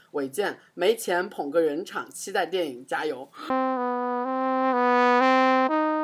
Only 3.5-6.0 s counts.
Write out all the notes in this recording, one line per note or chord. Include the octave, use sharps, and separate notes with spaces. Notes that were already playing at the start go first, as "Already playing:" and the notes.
Already playing: C4
B3
C4
B3
C4
D#4